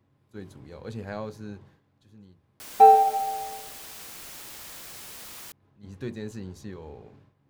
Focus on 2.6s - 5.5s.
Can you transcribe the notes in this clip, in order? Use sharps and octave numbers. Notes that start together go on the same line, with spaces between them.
A4 D#5 G5 A5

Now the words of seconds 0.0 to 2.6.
最主要，而且还要是就是你